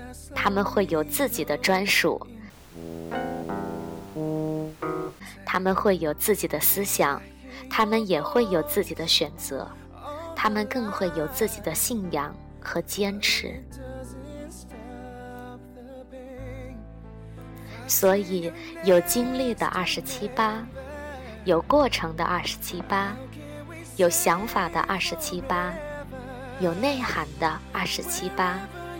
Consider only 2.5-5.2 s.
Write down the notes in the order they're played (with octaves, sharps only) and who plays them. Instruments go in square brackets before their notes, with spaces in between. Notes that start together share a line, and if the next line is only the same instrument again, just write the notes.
[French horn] E2
[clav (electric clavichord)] A#3 C4 F#5
G2
[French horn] D#3
[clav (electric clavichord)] D#3 E3 [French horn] F#4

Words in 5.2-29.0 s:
他们会有自己的思想，他们也会有自己的选择，他们更会有自己的信仰和坚持。所以有经历的二十七八，有过程的二十七八，有想法的二十七八，有内涵的二十七八，